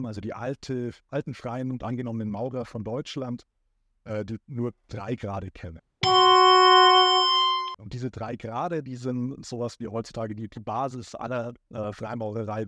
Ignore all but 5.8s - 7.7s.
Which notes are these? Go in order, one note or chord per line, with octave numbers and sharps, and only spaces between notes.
F#4 C6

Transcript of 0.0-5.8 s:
also die alte, alten freien und angenommenen Maurer von Deutschland, äh, die nur drei Grade kennen.